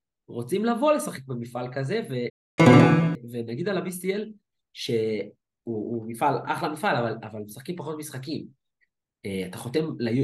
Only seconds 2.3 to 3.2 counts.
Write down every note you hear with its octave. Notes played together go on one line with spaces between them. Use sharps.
E3
B2
D3
E3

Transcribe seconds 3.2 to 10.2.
ונגיד על ה-BCL, שהוא הוא מפעל, אחלה מפעל, אבל, אבל משחקים פחות משחקים. אתה חותם